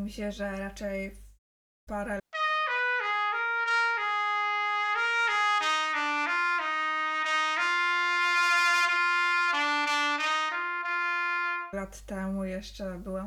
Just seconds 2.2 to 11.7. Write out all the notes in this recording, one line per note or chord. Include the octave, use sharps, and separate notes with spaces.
D#5
B4
G#4
A#4
A#4
G#4
A#4
G#4
D#4
D4
F4
D#4
D#4
F4
F4
D4
D4
D#4
F4
F4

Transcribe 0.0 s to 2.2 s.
mi się, że raczej parę